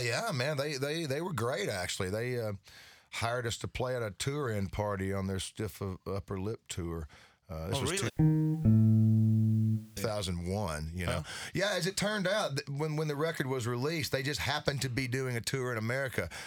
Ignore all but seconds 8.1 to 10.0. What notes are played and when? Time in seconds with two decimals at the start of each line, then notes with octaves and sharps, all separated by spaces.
8.19 D#3
8.65 A2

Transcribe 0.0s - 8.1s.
Yeah, yeah, man. They they they were great actually. They uh, hired us to play at a tour in party on their Stiff Upper Lip tour. Uh, this Oh, was really?